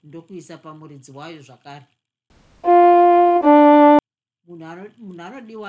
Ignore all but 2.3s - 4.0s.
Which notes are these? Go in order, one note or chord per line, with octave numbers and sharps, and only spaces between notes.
F4
D4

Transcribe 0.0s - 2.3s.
ndokuisa pamuridzi wayo zvakare.